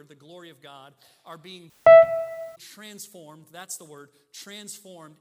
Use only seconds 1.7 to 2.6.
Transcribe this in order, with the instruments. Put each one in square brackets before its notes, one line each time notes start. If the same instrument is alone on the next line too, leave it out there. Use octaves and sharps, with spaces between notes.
[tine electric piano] E5